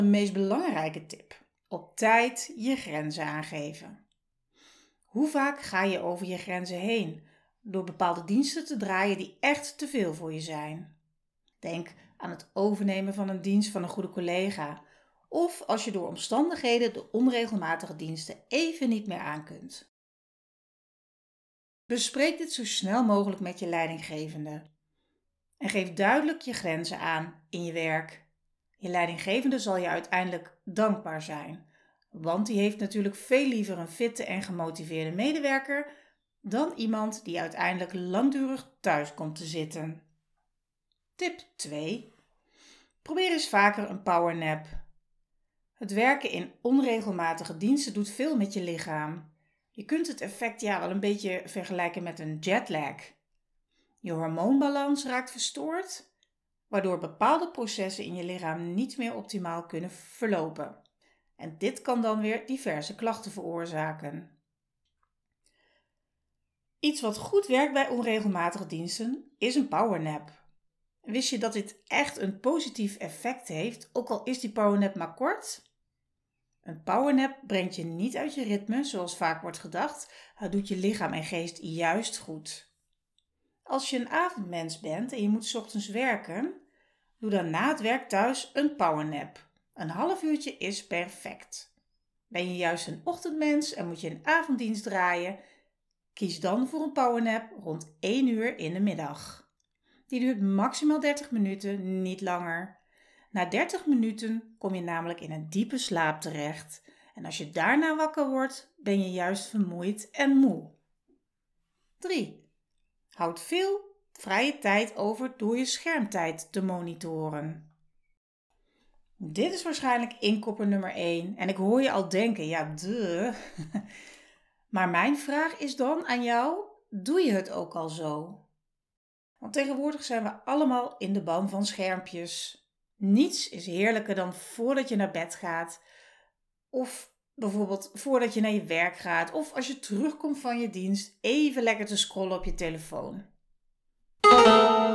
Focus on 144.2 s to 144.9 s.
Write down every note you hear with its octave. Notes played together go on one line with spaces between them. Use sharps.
G#4
B3
A#4
A3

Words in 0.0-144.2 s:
de meest belangrijke tip. Op tijd je grenzen aangeven. Hoe vaak ga je over je grenzen heen door bepaalde diensten te draaien die echt te veel voor je zijn? Denk aan het overnemen van een dienst van een goede collega of als je door omstandigheden de onregelmatige diensten even niet meer aan kunt. Bespreek dit zo snel mogelijk met je leidinggevende. En geef duidelijk je grenzen aan in je werk. Je leidinggevende zal je uiteindelijk dankbaar zijn, want die heeft natuurlijk veel liever een fitte en gemotiveerde medewerker dan iemand die uiteindelijk langdurig thuis komt te zitten. Tip 2. Probeer eens vaker een powernap. Het werken in onregelmatige diensten doet veel met je lichaam. Je kunt het effect ja wel een beetje vergelijken met een jetlag. Je hormoonbalans raakt verstoord, waardoor bepaalde processen in je lichaam niet meer optimaal kunnen verlopen. En dit kan dan weer diverse klachten veroorzaken. Iets wat goed werkt bij onregelmatige diensten is een powernap. Wist je dat dit echt een positief effect heeft, ook al is die powernap maar kort? Een powernap brengt je niet uit je ritme, zoals vaak wordt gedacht. Het doet je lichaam en geest juist goed. Als je een avondmens bent en je moet ochtends werken, doe dan na het werk thuis een powernap. Een half uurtje is perfect. Ben je juist een ochtendmens en moet je een avonddienst draaien, kies dan voor een powernap rond 1 uur in de middag. Die duurt maximaal 30 minuten, niet langer. Na 30 minuten kom je namelijk in een diepe slaap terecht. En als je daarna wakker wordt, ben je juist vermoeid en moe. 3. Houd veel vrije tijd over door je schermtijd te monitoren. Dit is waarschijnlijk inkopper nummer 1 en ik hoor je al denken, ja, de. maar mijn vraag is dan aan jou: doe je het ook al zo? Want tegenwoordig zijn we allemaal in de ban van schermpjes. Niets is heerlijker dan voordat je naar bed gaat. Of bijvoorbeeld voordat je naar je werk gaat. Of als je terugkomt van je dienst, even lekker te scrollen op je telefoon.